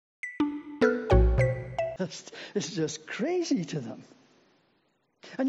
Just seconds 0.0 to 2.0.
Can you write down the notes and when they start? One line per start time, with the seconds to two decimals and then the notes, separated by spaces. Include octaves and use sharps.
0.23 B6
0.40 D4
0.81 B3 A4 B4 F6 F#6
1.10 A#1 A2 F#4 C#5 G5
1.38 B2 C5 B6
1.79 E5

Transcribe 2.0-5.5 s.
just, is just crazy to them. And